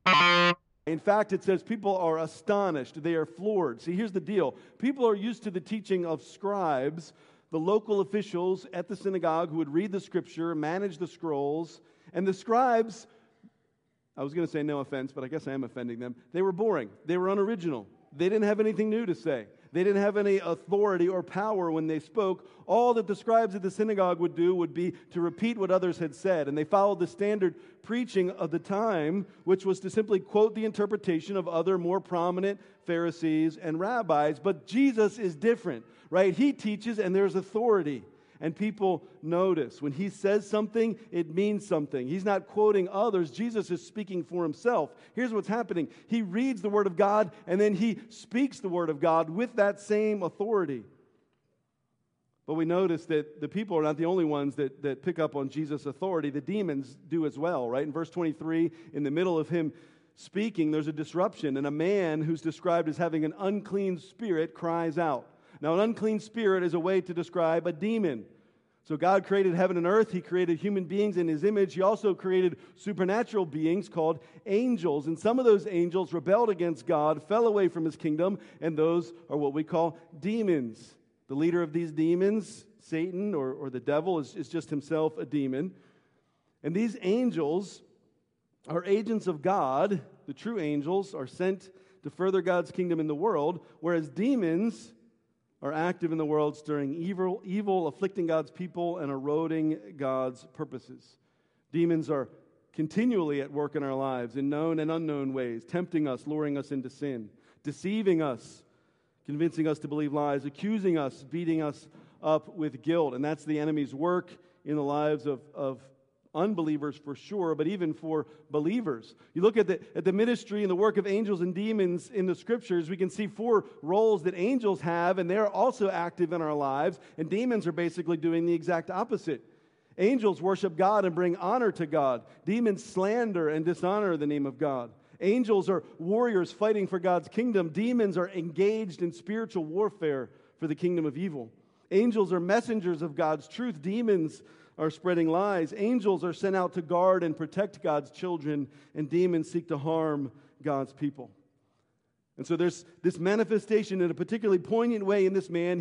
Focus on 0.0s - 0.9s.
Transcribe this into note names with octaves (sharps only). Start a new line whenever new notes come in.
F#3
D3
F3